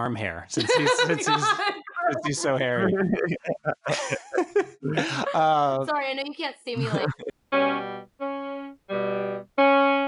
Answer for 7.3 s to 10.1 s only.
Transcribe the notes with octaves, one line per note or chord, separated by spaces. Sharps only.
B2 G3 C#4
C#4
B2 G3
C#4